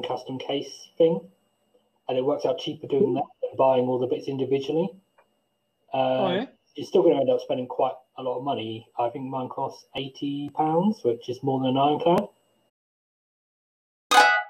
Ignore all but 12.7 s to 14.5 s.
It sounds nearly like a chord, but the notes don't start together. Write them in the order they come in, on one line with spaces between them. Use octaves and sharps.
D#6 F#5 G#5 E5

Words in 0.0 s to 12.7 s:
custom case thing, and it works out cheaper doing that than buying all the bits individually. Uh, oh yeah, You're still going to end up spending quite a lot of money. I think mine costs eighty pounds, which is more than an ironclad.